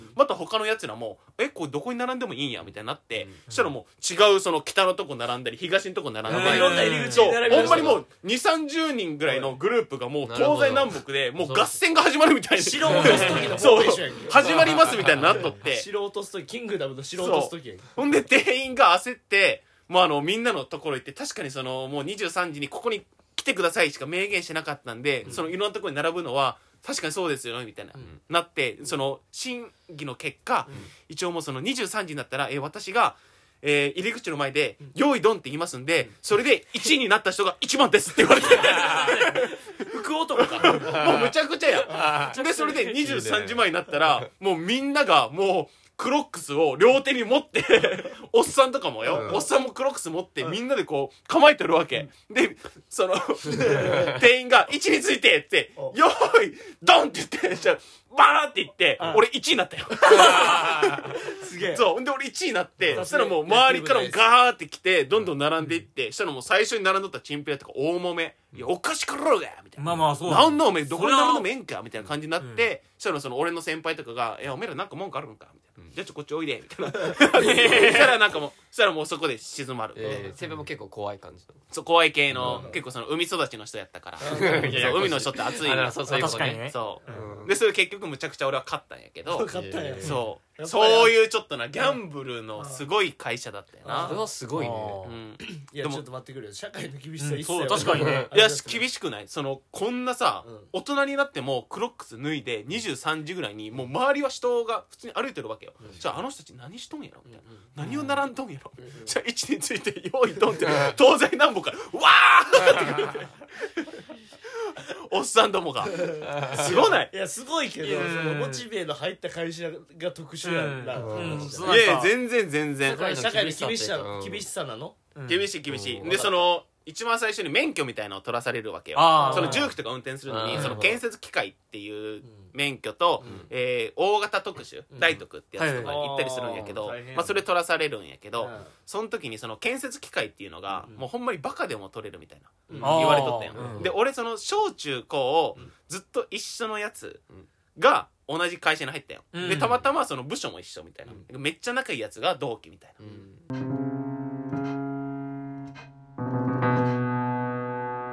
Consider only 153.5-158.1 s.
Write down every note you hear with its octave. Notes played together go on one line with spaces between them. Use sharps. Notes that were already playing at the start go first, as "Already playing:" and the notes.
Already playing: C3
C3
C#3
C#3
B2
C3
B2
C3
B2
C3
B2
C3
B2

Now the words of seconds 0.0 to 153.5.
また他のやつらもえこれどこに並んでもいいんやみたいになって、そしたらもう違うその北のとこ並んだり東のとこ並んだり、えーいろん。な入り口ほんまにもう2三3 0人ぐらいのグループがもう東西南北でもう合戦が始まるみたいな。城を落とす時のそう。始まりますみたいになっとって。城を落とす時キングダムの城を落とす時。ほんで店員が焦って、もうあの、みんなのところ行って、確かにその、もう23時にここに 来てくださいしか明言してなかったんで、そのいろんなところに並ぶのは、確かにそうですよね、みたいな、なって、その、審議の結果、一応もうその23時になったら、え、私が、えー入り口の前で、用意ドンって言いますんで、それで1位になった人が1番ですって言われて、福男か。もうむちゃくちゃや。ん。で、それで23時前になったら、もうみんながもう、クロックスを両手に持って、おっさんとかもよ、おっさんもクロックス持って、みんなでこう、構えてるわけ。で、その、店員が、位置についてって、よーい、ドンって言って、じゃあ バーって言って、俺1位になったよ。すげえそう。で、俺1位になって、さそしたらもう周りからもガーって来て、どんどん並んでいって、したらもう最初に並んどったチンピラとか大揉め。いや、おかしかろうがみたいな。まあまあそうなんだおめえどこに並んでもそええんかみたいな感じになって、そしたらその俺の先輩とかが「いやおめえらなんか文句あるんか?」みたいな「じゃあちょこっちおいで」みたいな。そしたらなんかもうそしたらもうそこで静まる、えー先輩も結構怖い感じそう怖い系の、結構その海育ちの人やったから、そう海の人って熱いあのらそうそう確かにね。そう、うん。でそれ結局むちゃくちゃ俺は勝ったんやけど分かったんや。えーそうそういうちょっとなギャンブルのすごい会社だったよな。それはすごいね。いやでもちょっと待ってくれよ。社会の厳しさ一切うん。そう確かにね。いや厳しくない？そのこんなさ、うん。大人になってもクロックス脱いで23時ぐらいにもう周りは人が普通に歩いてるわけよ、じゃああの人たち何しとんやろ？みたいな、何を並んどんやろ、じゃあ位置について用意ドンって東西南北からうわーって来るおっさんどもが。すごない？いやすごいけどうん。そのモチベの入った会社が特殊やんなうん。話だいやいや全然全然。社会の厳しさ厳しさなの？うん。厳しい厳しい、うん。でその一番最初に免許みたいなのを取らされるわけよ。その重機とか運転するのにその建設機械っていう免許と、えー大型特殊、大特ってやつとか行ったりするんやけど、はいはい。大変まあ、それ取らされるんやけど、うん。その時にその建設機械っていうのが、もうほんまにバカでも取れるみたいな、言われとったんで俺その小中高をずっと一緒のやつが同じ会社に入ったよ、うん。でたまたまその部署も一緒みたいな、めっちゃ仲いいやつが同期みたいな、うん。